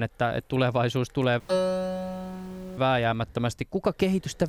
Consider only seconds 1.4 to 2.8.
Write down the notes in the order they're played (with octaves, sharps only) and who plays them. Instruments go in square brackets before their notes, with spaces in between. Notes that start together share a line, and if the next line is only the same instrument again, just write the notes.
[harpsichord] F#3